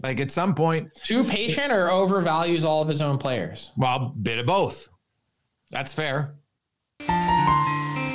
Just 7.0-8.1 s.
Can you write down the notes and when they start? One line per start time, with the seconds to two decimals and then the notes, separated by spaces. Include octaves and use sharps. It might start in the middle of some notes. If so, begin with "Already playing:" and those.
Already playing: D4
7.08 F3 A5
7.28 A#5
7.38 D3
7.47 C6
7.67 D3
7.96 C4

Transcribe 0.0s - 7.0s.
Like at some point, too patient or overvalues all of his own players. Well, a bit of both. That's fair.